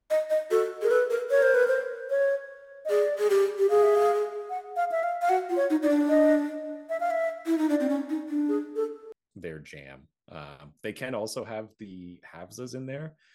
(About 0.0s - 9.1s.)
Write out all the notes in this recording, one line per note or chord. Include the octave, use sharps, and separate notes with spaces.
D#5
D#5
F#4 A4
G#4 A#4
A4 B4
A#4
A#4 C#5
C5
B4
C5
C#5
D#5
G#4 D5
G#4
G4
G4
G#4 F5
E5
F5
F#5
F5
E5
F5
F5
F#4 F#5
F4
C#5
D#4
D#4 D5
D4
D#5
E5
F5
E5
E4
D#4
D4 D5
C4
C#4
D#4
D4
G#4
A4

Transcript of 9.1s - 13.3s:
their jam. Um, they can also have the Hafzas in there,